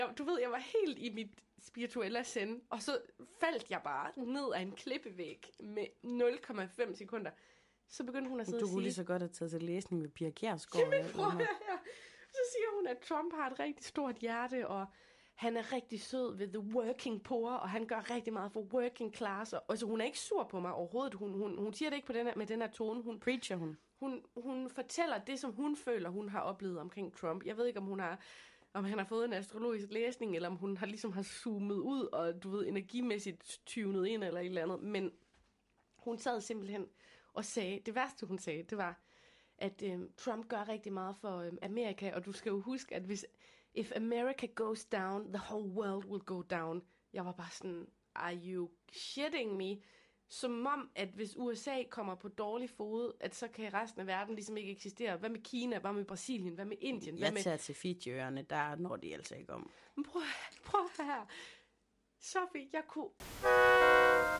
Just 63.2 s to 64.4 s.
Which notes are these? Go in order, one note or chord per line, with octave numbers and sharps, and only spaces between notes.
F#4 B4 D#5 G#5
D#4 C5 F5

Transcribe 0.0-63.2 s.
Jeg, du ved, jeg var helt i mit spirituelle send, og så faldt jeg bare ned af en klippevæg med 0,5 sekunder. Så begyndte hun at sidde Du kunne lige så godt have taget til læsning med Pia Kjærsgaard. alt Prøv høre her. Så siger hun, at Trump har et rigtig stort hjerte, og han er rigtig sød ved the working poor, og han gør rigtig meget for working class. Og, altså, hun er ikke sur på mig overhovedet. Hun, hun, hun siger det ikke på den her, med den her tone. Hun, Preacher hun. hun, hun fortæller det, som hun føler, hun har oplevet omkring Trump. Jeg ved ikke, om hun har om han har fået en astrologisk læsning, eller om hun har ligesom har zoomet ud, og du ved, energimæssigt tyvnet ind, eller et eller andet. Men hun sad simpelthen og sagde, det værste hun sagde, det var, at øhm, Trump gør rigtig meget for øhm, Amerika, og du skal jo huske, at hvis if America goes down, the whole world will go down. Jeg var bare sådan, are you shitting me? Som om, at hvis USA kommer på dårlig fod, at så kan resten af verden ligesom ikke eksistere. Hvad med Kina? Hvad med Brasilien? Hvad med Indien? Hvad Jeg med... tager til Fidjiøerne, der når de altså ikke om. Men prøv, prøv her. Sofie, jeg kunne...